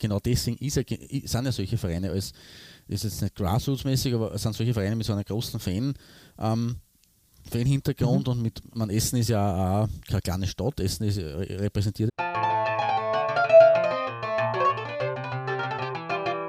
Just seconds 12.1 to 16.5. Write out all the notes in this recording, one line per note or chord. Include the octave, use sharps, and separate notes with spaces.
F3 A5
A2
A5
A3
A2 A5
A2 G#5
G5
A3
D3 F#5
D3
F5
D3
E5
D3 F5
F3
D#5
C4
A#2
A3
A#2
F#3 D5
C5
C#5
A#2
A4
D4 B4
C3 C5
C3
B4
C3
G3 A4
A#4
C3
A4
C3 G4
E3
G3 F4
E3 F4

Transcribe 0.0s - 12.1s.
Genau deswegen ist sind ja solche Vereine als, ist jetzt nicht Grassroots-mäßig, aber sind solche Vereine mit so einer großen Fan, ähm, Fan-Hintergrund und mit, man Essen ist ja auch keine kleine Stadt, Essen ist, äh, repräsentiert